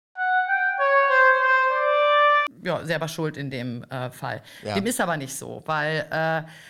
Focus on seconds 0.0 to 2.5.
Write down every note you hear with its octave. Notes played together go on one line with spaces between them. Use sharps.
F#5
G5
C#5
C5
C5
D5